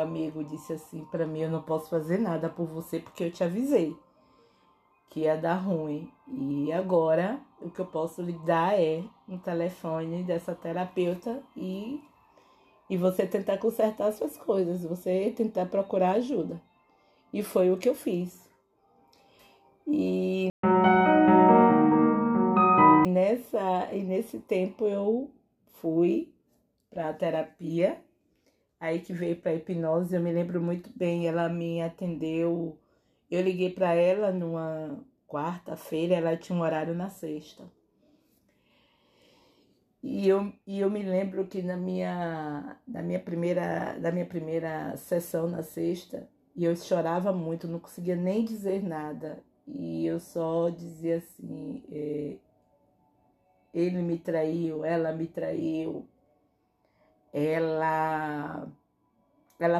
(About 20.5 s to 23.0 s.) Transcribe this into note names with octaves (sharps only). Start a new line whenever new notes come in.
F#3
F#3 F#5
D#4
F#3
A#3
D#3
A#3
A#3
F#3
F#3 D#6
D#3 B5